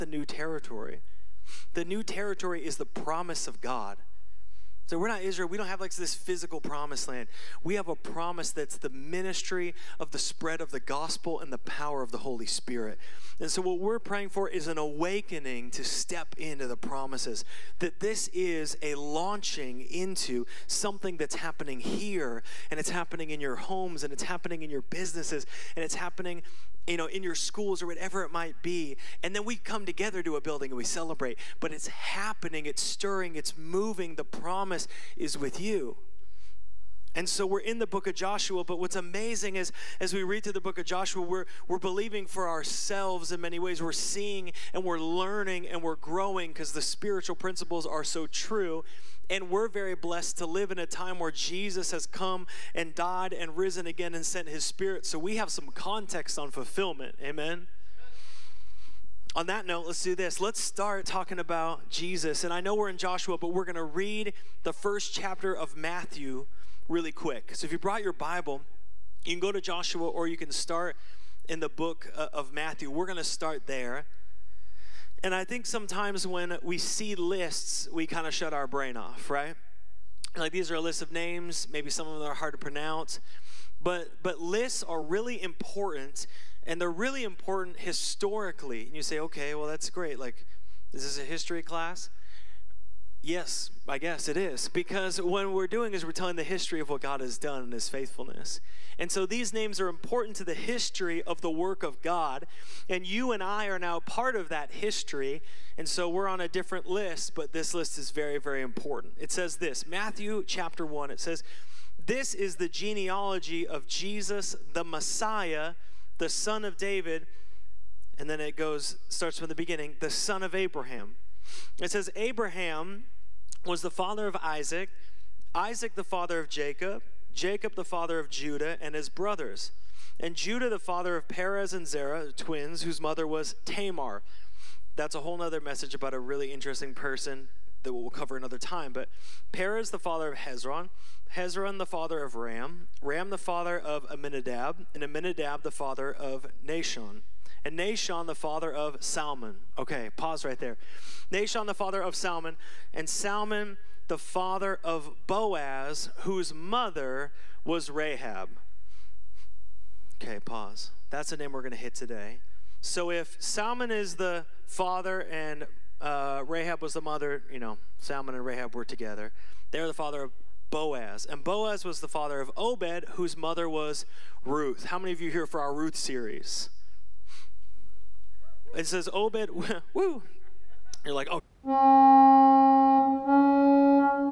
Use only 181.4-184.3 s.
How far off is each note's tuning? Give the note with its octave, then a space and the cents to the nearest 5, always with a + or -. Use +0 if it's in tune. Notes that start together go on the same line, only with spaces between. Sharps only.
C#4 -45
C#4 +15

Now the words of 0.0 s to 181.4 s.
the new territory. The new territory is the promise of God. So we're not Israel. We don't have like this physical promised land. We have a promise that's the ministry of the spread of the gospel and the power of the Holy Spirit. And so what we're praying for is an awakening to step into the promises. That this is a launching into something that's happening here and it's happening in your homes and it's happening in your businesses and it's happening you know, in your schools or whatever it might be. And then we come together to a building and we celebrate. But it's happening, it's stirring, it's moving. The promise is with you. And so we're in the book of Joshua, but what's amazing is as we read through the book of Joshua, we're, we're believing for ourselves in many ways. We're seeing and we're learning and we're growing because the spiritual principles are so true. And we're very blessed to live in a time where Jesus has come and died and risen again and sent his spirit. So we have some context on fulfillment. Amen on that note, let's do this. Let's start talking about Jesus. And I know we're in Joshua, but we're going to read the first chapter of Matthew really quick. So if you brought your Bible, you can go to Joshua or you can start in the book uh, of Matthew. We're going to start there. And I think sometimes when we see lists, we kind of shut our brain off, right? Like these are a list of names, maybe some of them are hard to pronounce, but but lists are really important and they're really important historically. And you say, "Okay, well that's great. Like is this a history class?" Yes, I guess it is. Because what we're doing is we're telling the history of what God has done and his faithfulness. And so these names are important to the history of the work of God. And you and I are now part of that history. And so we're on a different list, but this list is very, very important. It says this Matthew chapter 1, it says, This is the genealogy of Jesus, the Messiah, the son of David. And then it goes, starts from the beginning, the son of Abraham. It says, Abraham was the father of Isaac, Isaac the father of Jacob, Jacob the father of Judah and his brothers, and Judah the father of Perez and Zerah, twins, whose mother was Tamar. That's a whole other message about a really interesting person that we'll cover another time. But Perez the father of Hezron, Hezron the father of Ram, Ram the father of Amminadab, and Amminadab, the father of Nahshon. and Nahshon the father of Salmon. Okay, pause right there. Nahshon the father of Salmon, and Salmon the father of Boaz, whose mother was Rahab. Okay, pause. That's the name we're going to hit today. So if Salmon is the father and uh, Rahab was the mother, you know, Salmon and Rahab were together. They're the father of Boaz. And Boaz was the father of Obed, whose mother was Ruth. How many of you here for our Ruth series? It says Obed, woo. You're like, oh